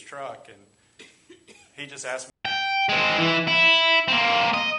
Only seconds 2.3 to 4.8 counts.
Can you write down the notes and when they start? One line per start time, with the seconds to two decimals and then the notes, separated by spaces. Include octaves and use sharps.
2.45 G5
2.89 G#3 C4
3.18 E3 E4
3.48 E4
4.08 A#3 C4
4.54 D#5